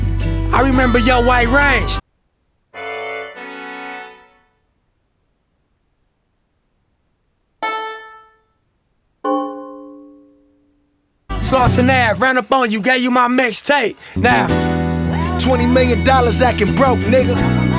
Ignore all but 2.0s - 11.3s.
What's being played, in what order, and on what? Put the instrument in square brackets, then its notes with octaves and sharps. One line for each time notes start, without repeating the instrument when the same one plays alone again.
[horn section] F#2 B4 [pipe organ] A4 D5 F5
[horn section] F#3 B3 A4 [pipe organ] C#4
[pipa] A4
[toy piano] D4 G#4 C5 C6 C#6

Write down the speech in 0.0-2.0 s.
I remember your white range.